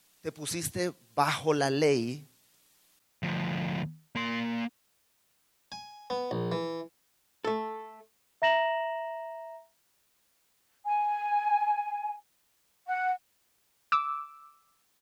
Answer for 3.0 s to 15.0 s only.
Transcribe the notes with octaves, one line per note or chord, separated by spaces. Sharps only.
D2 F3
A#3 C6
G#5
B3
A#1
E3
A3 A4
E5 A#5 A#6 E7 F#7
G#5
F#5
D6 E6